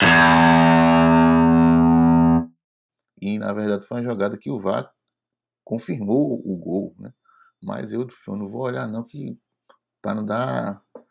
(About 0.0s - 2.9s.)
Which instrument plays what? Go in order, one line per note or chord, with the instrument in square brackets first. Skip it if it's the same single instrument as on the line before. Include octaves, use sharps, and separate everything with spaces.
[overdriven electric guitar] E2 G2